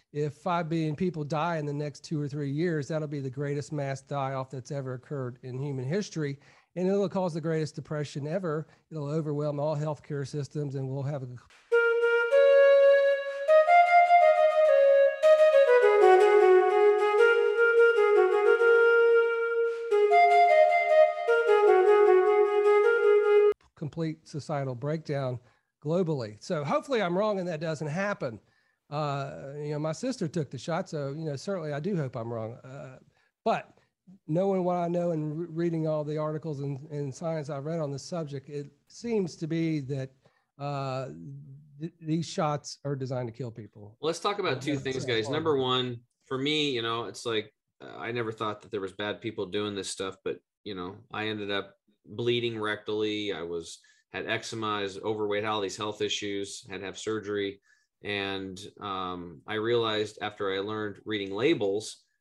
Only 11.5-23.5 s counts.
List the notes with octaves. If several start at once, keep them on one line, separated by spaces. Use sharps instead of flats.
A#4
A#4
C#5
D#5
F5
F5
F5
D#5
D#5
D#5
D#5
C#5
D#5
D#5
C#5
B4
G#4
F#4
G#4
F#4
G#4
G#4
A#4
A#4
A#4
G#4
F#4
G#4
A#4
A#4
G#4
F5
F5
D#5
F5
D#5
A#4
G#4
F#4
G#4
F#4
G#4
G#4
G#4
A#4
G#4
G#4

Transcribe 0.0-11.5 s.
if 5 billion people die in the next two or three years, that'll be the greatest mass die off that's ever occurred in human history. And it'll cause the greatest depression ever. It'll overwhelm all healthcare systems and we'll have a